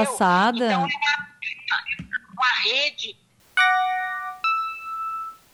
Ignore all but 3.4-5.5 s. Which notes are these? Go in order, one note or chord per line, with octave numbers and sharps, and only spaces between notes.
F#5 D6 A#6
E6